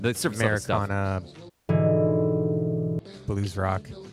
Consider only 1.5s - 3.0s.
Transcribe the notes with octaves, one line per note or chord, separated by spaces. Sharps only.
G#2 B2 D3 E3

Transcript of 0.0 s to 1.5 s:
the surface Americana,